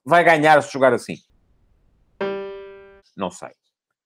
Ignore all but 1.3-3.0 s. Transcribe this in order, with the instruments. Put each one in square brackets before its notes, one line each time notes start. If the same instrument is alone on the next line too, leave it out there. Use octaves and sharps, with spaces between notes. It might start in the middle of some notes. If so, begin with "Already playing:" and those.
[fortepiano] G3